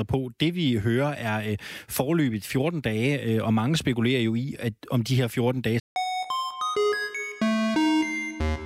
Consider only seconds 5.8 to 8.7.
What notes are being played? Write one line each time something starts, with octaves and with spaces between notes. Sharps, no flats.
F#5
C6
D#6
G#4
G#6
C#7
A3
D#4
C7
D#2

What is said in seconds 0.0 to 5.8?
på. Det vi hører er øh, forløbet 14 dage, øh, og mange spekulerer jo i, at om de her 14 dage